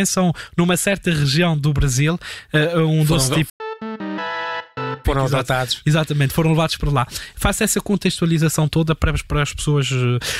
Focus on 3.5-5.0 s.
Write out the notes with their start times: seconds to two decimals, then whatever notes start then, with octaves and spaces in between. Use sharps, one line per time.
3.60 A4
3.82 A3
4.00 G3 D#4
4.18 B4 E5 G#5 A5 B5
4.77 C3 A4 B4 E6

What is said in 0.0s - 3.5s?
são numa certa região do Brasil, eh, um doce típico.